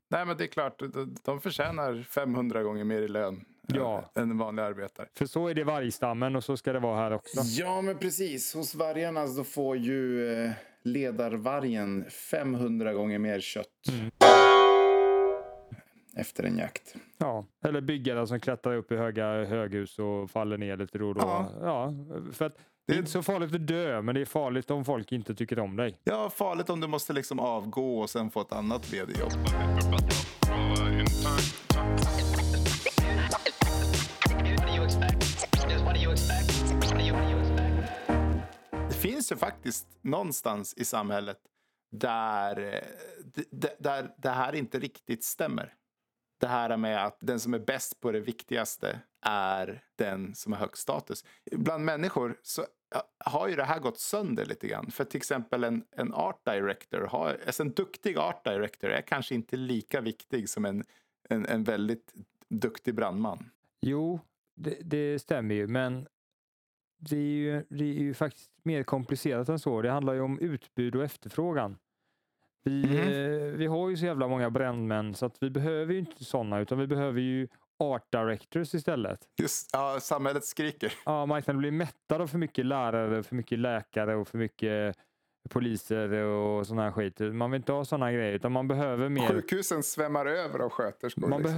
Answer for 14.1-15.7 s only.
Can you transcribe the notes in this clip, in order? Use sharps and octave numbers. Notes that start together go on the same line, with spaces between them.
G4 B4 C#5 D#5 F5 F#5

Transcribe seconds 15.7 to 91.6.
efter en jakt. Ja, eller byggare som klättrar upp i höga höghus och faller ner lite då och då. Ja. Ja, för att det är inte så farligt att dö, men det är farligt om folk inte tycker om dig. Ja, farligt om du måste liksom avgå och sen få ett annat vd-jobb. Finns ju faktiskt någonstans i samhället där, eh, där det här inte riktigt stämmer. Det här med att den som är bäst på det viktigaste är den som har högst status. Bland människor så har ju det här gått sönder lite grann. För till exempel en, en art director, har, alltså en duktig art director är kanske inte lika viktig som en, en, en väldigt duktig brandman. Jo, det, det stämmer ju, men det är, ju, det är ju faktiskt mer komplicerat än så. Det handlar ju om utbud och efterfrågan. Vi, eh, vi har ju så jävla många brandmän så att vi behöver ju inte sådana utan vi behöver ju art directors istället. Just, ja, samhället skriker. Ja, marknaden blir mättad av för mycket lärare, för mycket läkare och för mycket poliser och sån här skit. Man vill inte ha sådana grejer utan man behöver mer, Sjukhusen svämmar över av sköterskor. man liksom.